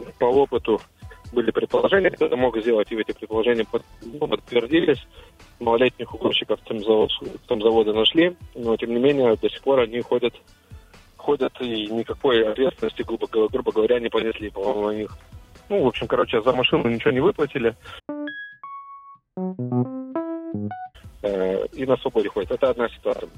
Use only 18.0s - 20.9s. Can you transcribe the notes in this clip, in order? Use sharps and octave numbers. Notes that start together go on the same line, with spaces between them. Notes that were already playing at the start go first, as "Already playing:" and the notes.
D4
G#6
C#6
F#3
B2
B2
C4
E4
G#2
F#5